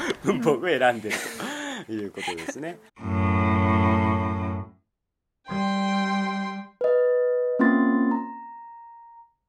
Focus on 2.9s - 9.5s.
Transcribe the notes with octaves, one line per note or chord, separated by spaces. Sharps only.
F#2 A2
G3 G5 C6
B4 D#5
A#3 C4 C#4 F4 C6 A6
A#5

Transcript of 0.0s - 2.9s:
文房具を選んでるということですね。